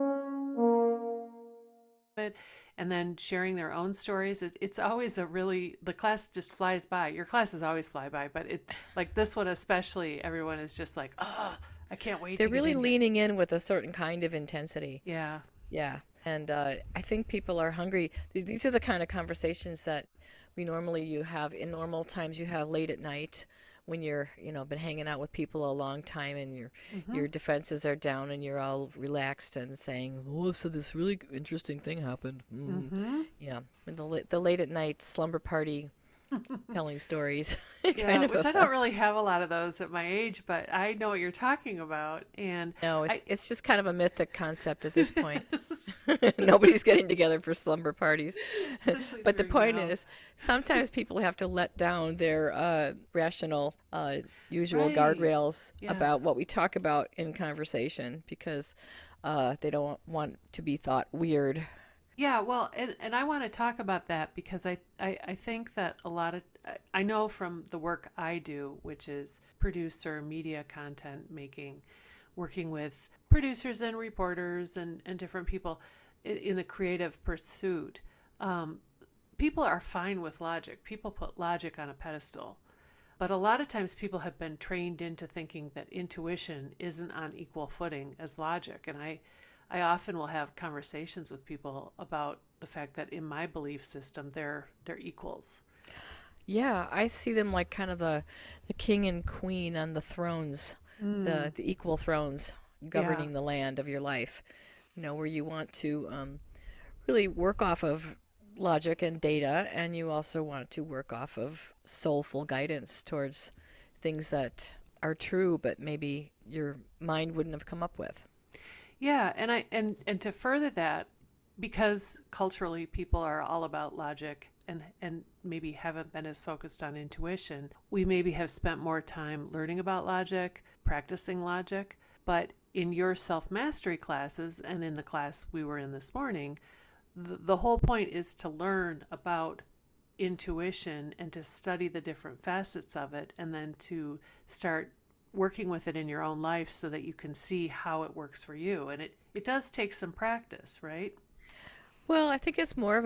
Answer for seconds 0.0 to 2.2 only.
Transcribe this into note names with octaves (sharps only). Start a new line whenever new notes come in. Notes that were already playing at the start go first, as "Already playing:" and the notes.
Already playing: C#4
A#3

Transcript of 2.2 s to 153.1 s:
it and then sharing their own stories. It, it's always a really, the class just flies by. Your classes always fly by, but it, like this one especially, everyone is just like, oh, I can't wait. To They're really in leaning in with a certain kind of intensity. Yeah. Yeah. And uh, I think people are hungry. These, these are the kind of conversations that we normally you have in normal times you have late at night when you're you know been hanging out with people a long time and your mm-hmm. your defenses are down and you're all relaxed and saying oh so this really interesting thing happened mm. mm-hmm. yeah and the, the late at night slumber party telling stories. yeah, which I don't really have a lot of those at my age, but I know what you're talking about. And no, it's I, it's just kind of a mythic concept at this point. Nobody's getting together for slumber parties. but the point now. is, sometimes people have to let down their uh, rational, uh, usual right. guardrails yeah. about what we talk about in conversation because uh, they don't want to be thought weird yeah, well, and, and I want to talk about that because I, I, I think that a lot of, I know from the work I do, which is producer media content making, working with producers and reporters and, and different people in, the creative pursuit, um, people are fine with logic. People put logic on a pedestal. But a lot of times people have been trained into thinking that intuition isn't on equal footing as logic. And I, I often will have conversations with people about the fact that in my belief system they're they're equals. Yeah, I see them like kind of the the king and queen on the thrones, mm. the the equal thrones governing yeah. the land of your life. You know, where you want to um, really work off of logic and data, and you also want to work off of soulful guidance towards things that are true, but maybe your mind wouldn't have come up with. Yeah, and I and and to further that, because culturally people are all about logic and and maybe haven't been as focused on intuition, we maybe have spent more time learning about logic, practicing logic, but in your self-mastery classes and in the class we were in this morning, the, the whole point is to learn about intuition and to study the different facets of it and then to start working with it in your own life so that you can see how it works for you. And it, it does take some practice, right? Well, I think it's more of